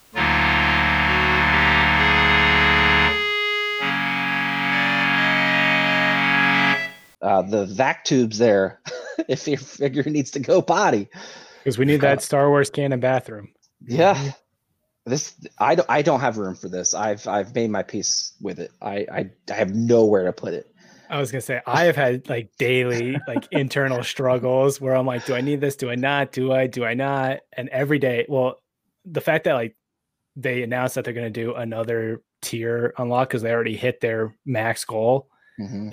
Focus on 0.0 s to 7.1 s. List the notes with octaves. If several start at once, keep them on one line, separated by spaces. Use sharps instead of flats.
D2 D3 F#3 A#3 D#4 F4
F#4
G4
G#4
C#3 F#3 A#3 C#4
D5
D#5
E5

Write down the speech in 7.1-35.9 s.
Uh, the vac tubes there, if your figure needs to go potty. Because we need Uh, that Star Wars canon bathroom. Yeah. This I don't I don't have room for this. I've I've made my peace with it. I I, I have nowhere to put it. I was gonna say I have had like daily like internal struggles where I'm like, do I need this? Do I not? Do I? Do I not? And every day, well, the fact that like they announced that they're gonna do another tier unlock because they already hit their max goal Mhm.